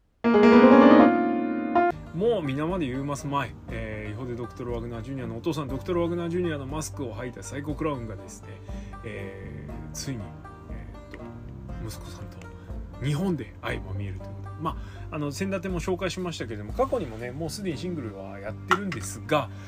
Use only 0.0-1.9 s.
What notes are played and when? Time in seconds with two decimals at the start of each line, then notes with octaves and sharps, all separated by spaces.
0.24 A#3
0.34 G#3
0.43 A#3
0.52 B3
0.62 C4
0.71 C#4
0.81 D4
0.90 D#4
1.00 F4
1.75 F4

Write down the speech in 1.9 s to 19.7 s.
ン。もう皆まで言います前、えー、イホデドクトル・ワグナー・ジュニアのお父さんドクトル・ワグナー・ジュニアのマスクを履いた最高クラウンがですね、えー、ついに、えーと、息子さんと日本で相まみえるというまああの先だっても紹介しましたけれども過去にもねもうすでにシングルはやってるんですが、